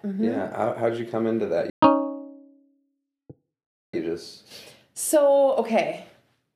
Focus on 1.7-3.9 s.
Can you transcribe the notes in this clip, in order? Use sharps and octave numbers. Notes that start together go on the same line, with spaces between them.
C#4 D#4